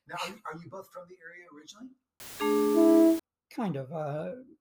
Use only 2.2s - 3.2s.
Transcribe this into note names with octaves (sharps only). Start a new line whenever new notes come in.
A3 D4 G#4
E4